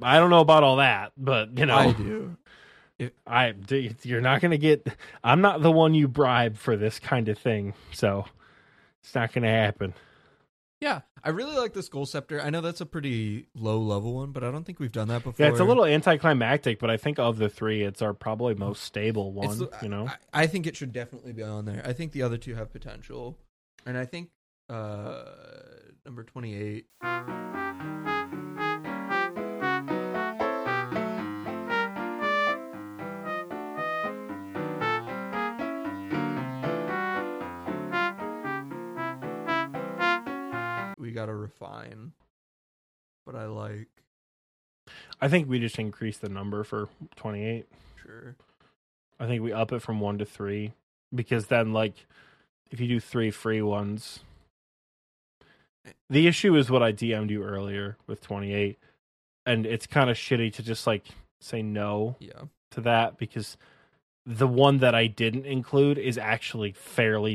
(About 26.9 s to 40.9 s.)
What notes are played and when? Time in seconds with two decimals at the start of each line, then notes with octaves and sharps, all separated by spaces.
27.03 B2 F4
27.28 F#3 A#3 D#4
27.54 F#2 G4
27.80 D#3 G3
28.06 F#2 G#4
28.32 D3 F#3
28.58 D#3 G#4
28.84 G3 A#3 C#4
29.10 F3 G4
29.36 G#3 B3 E4
29.61 C#3 F#4
29.88 F#3 B3 D#4
30.14 A3 F#4
30.39 C4 E4 A4 C#5
30.66 B2 G4
30.92 F#3 A3
31.18 G#2
31.43 F3 A3 C4
31.69 G3 A#4
31.96 A#3 D4 F4
32.21 G#3 D5
32.47 C4 E4
32.73 G#2
32.99 E3 G3
33.25 F3 D#5
33.50 A3 D4 F#4
33.77 E3 D#5
34.03 G#3 C4
34.29 G2
34.55 D#3 F#3 B3 D4
34.81 A#2 A4
35.07 G3 C4
35.33 A#3 G#4
35.59 C#4 E4
35.85 G2
36.10 D3 F#3 A#3
36.37 C3
36.62 E3 A3 D4 F4
36.88 G3 F#4
37.14 B3 D4 F4
37.41 F2
37.66 D3 F#3 A3 C4
37.92 G3 F4
38.18 A#3 D#4 G#4
38.44 C#3 G4
38.71 F3 A#3
38.96 C3 E4
39.22 E3 A3 D4 F#4
39.47 C#3 E4
39.74 E3 G3 C4
39.99 A#3 F4
40.26 C#4 F#4
40.51 A#2 F4
40.77 G3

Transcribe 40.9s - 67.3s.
we got to refine. But I like I think we just increase the number for 28. sure. I think we up it from 1 to 3 because then like if you do 3 free ones The issue is what I DM'd you earlier with 28 and it's kind of shitty to just like say no Yeah, to that because the one that I didn't include is actually fairly